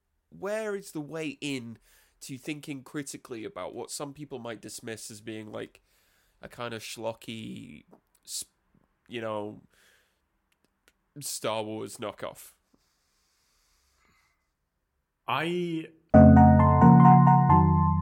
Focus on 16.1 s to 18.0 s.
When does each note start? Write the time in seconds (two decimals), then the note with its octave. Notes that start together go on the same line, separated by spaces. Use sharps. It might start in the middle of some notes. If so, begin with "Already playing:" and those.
16.14 F2 C#3 A3 C4 D#5 F#5
16.36 F#5 A#5
16.59 A5 C6
16.81 C#3 F3 A#3 F#5 A#5
17.00 C6
17.05 F#5 A#5
17.27 F#5 A#5
17.49 F2 D#3 F#3 A5 C6